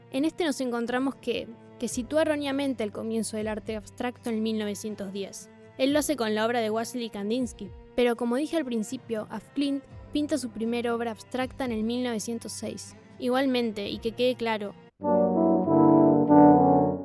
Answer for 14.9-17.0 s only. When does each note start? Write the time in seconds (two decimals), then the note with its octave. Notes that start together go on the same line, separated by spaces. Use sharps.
15.02 G2 F#3 A#3 D4
15.33 E4
15.65 G2 D3 A#3 E4
16.27 F#2 D3 F#3 B3 D4
16.58 C#4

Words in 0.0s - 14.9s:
en este nos encontramos que, que sitúa erróneamente el comienzo del arte abstracto en 1910. Él lo hace con la obra de Wassily Kandinsky, pero como dije al principio, Afklint pinta su primera obra abstracta en el 1906. Igualmente, y que quede claro,